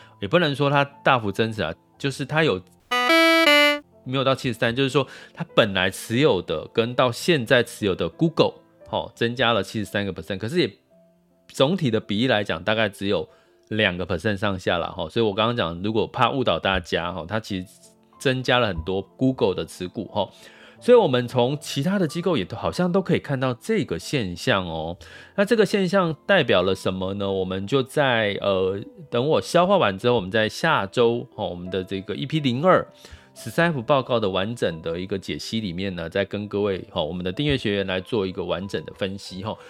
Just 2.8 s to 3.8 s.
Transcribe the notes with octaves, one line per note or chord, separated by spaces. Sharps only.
B3
E4
D4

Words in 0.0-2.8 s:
也不能说它大幅增持啊，就是它有